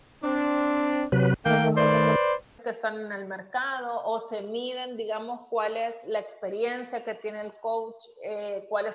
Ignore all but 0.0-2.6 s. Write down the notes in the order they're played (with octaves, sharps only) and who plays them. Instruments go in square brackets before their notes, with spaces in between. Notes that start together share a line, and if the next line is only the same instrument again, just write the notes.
[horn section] C4 D4
[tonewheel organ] C3 F#3 B4
[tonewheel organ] D#3 A3 [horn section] A#3 G5
[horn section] B4 C5 D5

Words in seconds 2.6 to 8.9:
que están en el mercado o se miden, digamos, cuál es la experiencia que tiene el coach, eh, cuáles